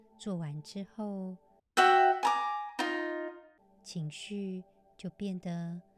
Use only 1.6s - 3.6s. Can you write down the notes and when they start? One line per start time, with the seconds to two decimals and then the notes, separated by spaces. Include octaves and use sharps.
1.77 F#4 E5 F#5 G5
2.23 G#5 A#5 D6
2.79 D#4 F4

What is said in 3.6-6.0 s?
情绪就变得